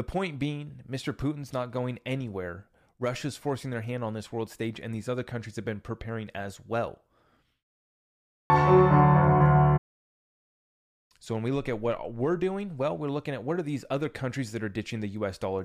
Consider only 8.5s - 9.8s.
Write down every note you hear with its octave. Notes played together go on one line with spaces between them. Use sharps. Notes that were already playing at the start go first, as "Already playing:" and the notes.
Already playing: D2 A5 C#6
F#3
D3
D2
D2